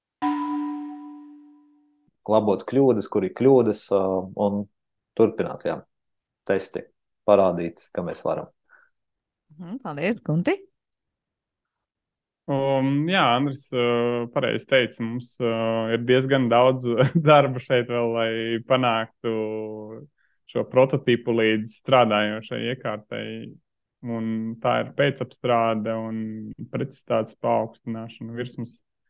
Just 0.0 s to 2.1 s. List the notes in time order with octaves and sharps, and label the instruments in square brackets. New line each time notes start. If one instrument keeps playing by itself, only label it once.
[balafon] D4 F#5 B5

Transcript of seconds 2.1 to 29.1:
labot kļūdas, kur ir kļūdas un turpināt, jā, testi, parādīt, ka mēs varam. Mhm, paldies, Gunti! Um, jā, Andris uh, pareizi teica, mums uh, ir diezgan daudz darba šeit vēl, lai panāktu šo prototipu līdz strādājošai iekārtai. Un tā ir pēcapstrāde un precizitātes paaugstināšana, virsmas